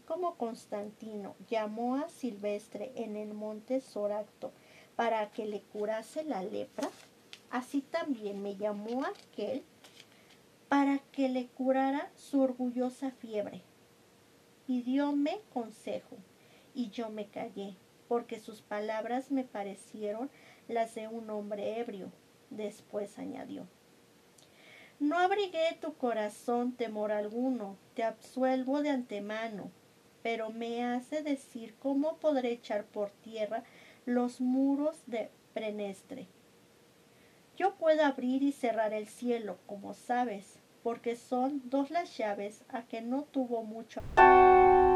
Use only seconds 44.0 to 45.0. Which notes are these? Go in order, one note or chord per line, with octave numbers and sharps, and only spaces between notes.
C4 F#4 G5 A5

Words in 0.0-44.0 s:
como Constantino llamó a Silvestre en el monte Soracto para que le curase la lepra, así también me llamó aquel para que le curara su orgullosa fiebre. Pidióme consejo, y yo me callé, porque sus palabras me parecieron las de un hombre ebrio. Después añadió, No abrigué tu corazón temor alguno, te absuelvo de antemano, pero me hace decir cómo podré echar por tierra los muros de Prenestre. Yo puedo abrir y cerrar el cielo, como sabes, porque son dos las llaves a que no tuvo mucho